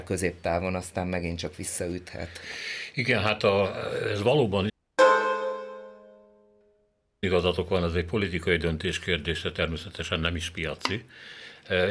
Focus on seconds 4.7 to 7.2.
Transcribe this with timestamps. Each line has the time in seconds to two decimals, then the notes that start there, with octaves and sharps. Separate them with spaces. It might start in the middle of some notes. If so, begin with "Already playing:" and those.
4.99 G#3 A4 C5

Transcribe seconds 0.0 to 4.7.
középtávon aztán megint csak visszaüthet. Igen, hát a, ez valóban